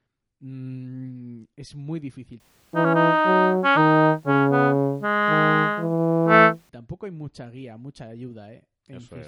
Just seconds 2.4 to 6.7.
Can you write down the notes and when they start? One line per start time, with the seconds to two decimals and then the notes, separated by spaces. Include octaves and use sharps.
2.74 E3 D#4
2.84 C#4
2.94 D#4
3.25 F#3
3.64 C#4
3.76 D#3 D#4
4.27 C#3 C#4
4.51 B3
5.03 G#3
5.28 D#3
5.79 E3
6.28 A3